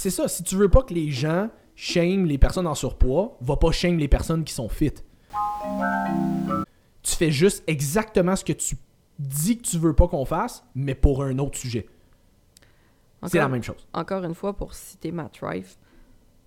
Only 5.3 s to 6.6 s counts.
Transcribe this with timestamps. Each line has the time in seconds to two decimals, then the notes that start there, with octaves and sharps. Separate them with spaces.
5.33 G#5 C6 D#6
5.61 G3 C4 D#5
5.79 C#5 F5 A5 E6 F#6 G6
5.91 G5 A5 G6
6.04 E3 G3 C4 E4
6.46 D#2 G#2 D#4 C#5 D6 E6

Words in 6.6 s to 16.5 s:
Tu fais juste exactement ce que tu dis que tu veux pas qu'on fasse, mais pour un autre sujet. C'est la Encore- même chose. Encore une fois, pour citer Matt Rife,